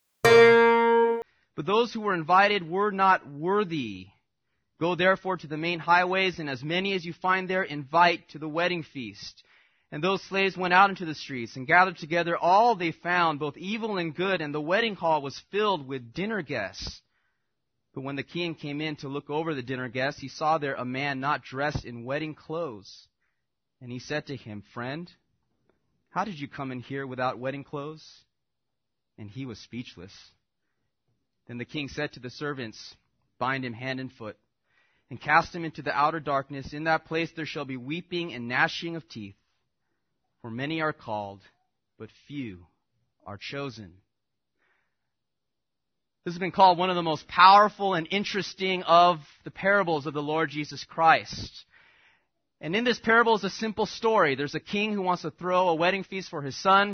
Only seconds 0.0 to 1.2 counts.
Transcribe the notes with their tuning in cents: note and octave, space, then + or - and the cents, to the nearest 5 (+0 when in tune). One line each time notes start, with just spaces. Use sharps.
A#3 -10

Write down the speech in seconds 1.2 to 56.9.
but those who were invited were not worthy. Go therefore to the main highways, and as many as you find there, invite to the wedding feast. And those slaves went out into the streets and gathered together all they found, both evil and good, and the wedding hall was filled with dinner guests. But when the king came in to look over the dinner guests, he saw there a man not dressed in wedding clothes. And he said to him, Friend, how did you come in here without wedding clothes? And he was speechless. Then the king said to the servants, Bind him hand and foot, and cast him into the outer darkness. In that place there shall be weeping and gnashing of teeth. For many are called, but few are chosen. This has been called one of the most powerful and interesting of the parables of the Lord Jesus Christ. And in this parable is a simple story. There's a king who wants to throw a wedding feast for his son.